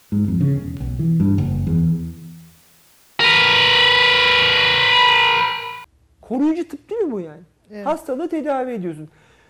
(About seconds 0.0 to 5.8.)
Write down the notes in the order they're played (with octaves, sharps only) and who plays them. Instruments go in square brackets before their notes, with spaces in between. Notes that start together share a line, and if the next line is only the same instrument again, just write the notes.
[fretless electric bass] G#2
F2
C#3
E1
B1
E3
G2
F#1
E2
[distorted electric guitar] A#4 B4